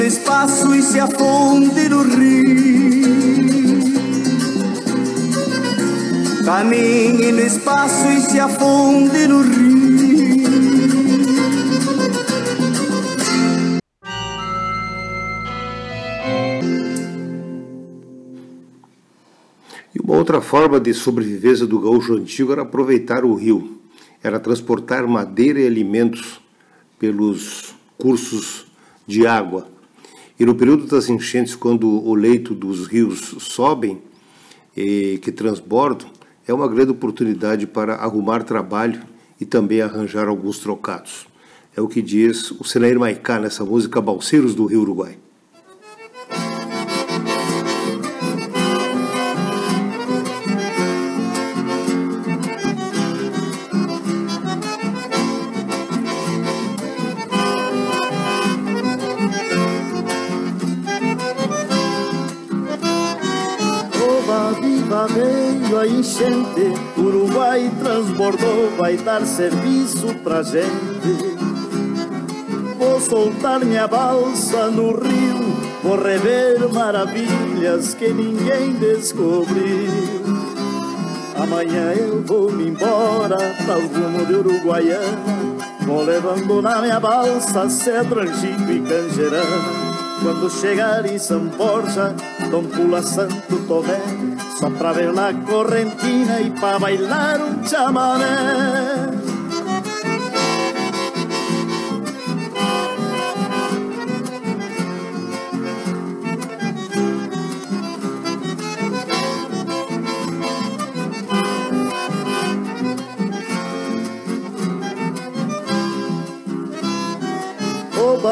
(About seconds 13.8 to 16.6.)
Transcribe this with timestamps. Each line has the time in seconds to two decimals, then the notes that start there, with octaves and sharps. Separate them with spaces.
14.05 A1 F#3 G4 A#5 F#6
14.39 E6 C7
15.45 B3
15.90 A#1 A2 E5
16.21 B2 G#3 C4 F#4 C5 C7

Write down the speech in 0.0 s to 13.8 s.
espaço e se afunde no rio. Caminhe no espaço e se afunde no rio.